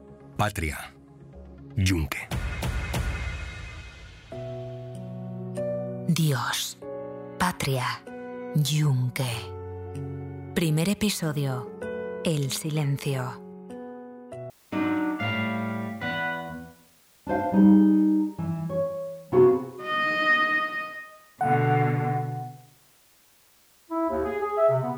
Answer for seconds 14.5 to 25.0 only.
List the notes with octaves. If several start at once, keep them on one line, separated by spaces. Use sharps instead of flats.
F#3 D4 D#4
A2 G3 F5
E2 B4 F#5
D4 B4 C5 F5
G3 D#4 G#4
E3
C#5
C3 B3 F4 F#4 G#4
D#5
B2 D3 F#5
E4
D#2
G#4
G#4
E5
C3
B3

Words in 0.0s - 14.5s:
patria, yunque. Dios, patria, yunque. Primer episodio, El silencio